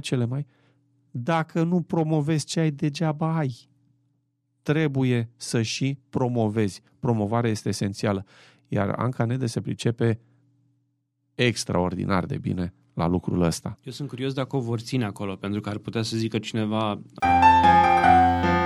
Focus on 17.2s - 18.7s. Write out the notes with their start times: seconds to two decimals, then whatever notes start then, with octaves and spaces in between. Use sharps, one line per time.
17.22 F2 G5
17.42 A5
17.63 F3 G#5
17.84 G5
17.97 G5
18.03 F2 F#5
18.43 F3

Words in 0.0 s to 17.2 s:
cele mai... Dacă nu promovezi ce ai, degeaba ai. Trebuie să și promovezi. Promovarea este esențială. Iar Anca Nede se pricepe extraordinar de bine la lucrul ăsta. Eu sunt curios dacă o vor ține acolo, pentru că ar putea să zică cineva,